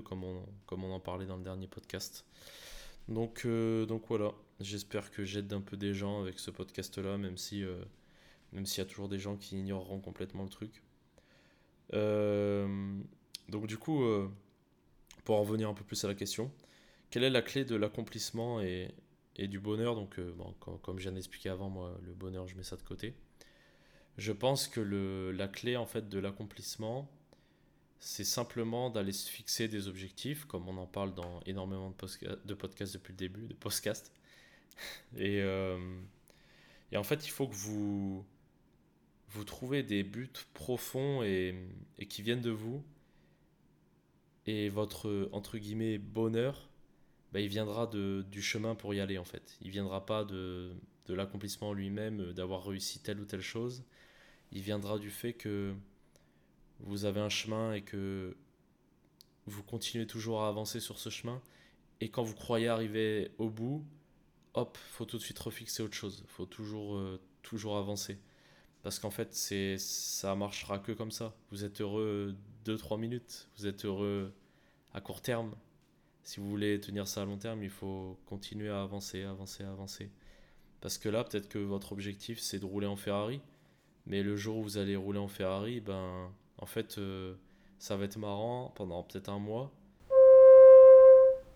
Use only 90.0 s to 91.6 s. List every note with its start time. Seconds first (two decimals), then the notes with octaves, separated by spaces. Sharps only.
90.13 C5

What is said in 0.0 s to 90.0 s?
comme on, comme on en parlait dans le dernier podcast. Donc, euh, donc voilà, j'espère que j'aide un peu des gens avec ce podcast-là, même si, euh, même s'il y a toujours des gens qui ignoreront complètement le truc. donc du coup, pour en revenir un peu plus à la question, quelle est la clé de l'accomplissement et, et, du bonheur Donc, bon, comme, comme, je viens d'expliquer avant, moi, le bonheur, je mets ça de côté. Je pense que le, la clé en fait de l'accomplissement, c'est simplement d'aller se fixer des objectifs, comme on en parle dans énormément de, de podcasts depuis le début, de podcasts. Et, euh, et, en fait, il faut que vous, vous trouvez des buts profonds et, et, qui viennent de vous. Et votre, entre guillemets, bonheur, bah, il viendra de, du chemin pour y aller, en fait. Il viendra pas de, de l'accomplissement lui-même, d'avoir réussi telle ou telle chose. Il viendra du fait que vous avez un chemin et que vous continuez toujours à avancer sur ce chemin. Et quand vous croyez arriver au bout, hop, faut tout de suite refixer autre chose. Faut toujours, euh, toujours avancer. Parce qu'en fait, c'est, ça marchera que comme ça. Vous êtes heureux 2-3 minutes. Vous êtes heureux à court terme. Si vous voulez tenir ça à long terme, il faut continuer à avancer, avancer, avancer. Parce que là, peut-être que votre objectif, c'est de rouler en Ferrari. Mais le jour où vous allez rouler en Ferrari, ben, en fait, euh, ça va être marrant pendant peut-être un mois.